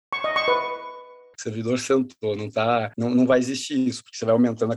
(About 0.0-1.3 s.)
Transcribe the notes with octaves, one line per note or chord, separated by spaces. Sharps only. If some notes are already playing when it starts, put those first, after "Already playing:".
C#6
D#5
C#6
B4